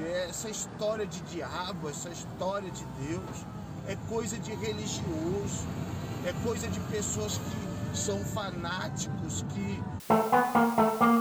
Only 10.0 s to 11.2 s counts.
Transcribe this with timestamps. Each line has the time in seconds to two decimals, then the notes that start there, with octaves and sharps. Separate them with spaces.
10.10 A3
10.32 B3
10.55 A#3
10.78 A3
11.01 A#3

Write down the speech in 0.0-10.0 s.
Essa história de diabo, essa história de Deus é coisa de religioso, é coisa de pessoas que são fanáticos, que